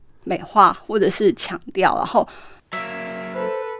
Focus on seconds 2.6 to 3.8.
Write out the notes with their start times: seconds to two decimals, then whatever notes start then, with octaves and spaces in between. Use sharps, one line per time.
2.73 F#3 A#3 E5
3.34 A4 B4 C5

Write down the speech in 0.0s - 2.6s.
美化或者是强调，然后